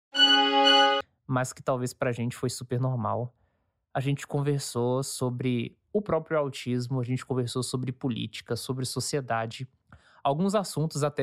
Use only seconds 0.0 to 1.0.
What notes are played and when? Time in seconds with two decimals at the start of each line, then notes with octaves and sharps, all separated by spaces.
0.16 C#4 G#4 F#6
0.64 F#6